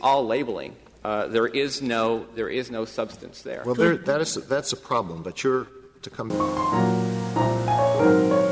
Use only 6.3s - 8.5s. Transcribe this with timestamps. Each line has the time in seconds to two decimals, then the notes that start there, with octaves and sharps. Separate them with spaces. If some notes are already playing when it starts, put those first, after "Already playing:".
Already playing: F2 D#3 G#3 C4
6.40 C#6
6.57 C6
6.72 A#2 F#3 A#3 A#5
7.36 C2 A#2 F3 A#5
7.68 G#5
7.79 C#5
7.94 G#4
7.99 G#2 D#3 F#3 C4 A#4
8.31 C#5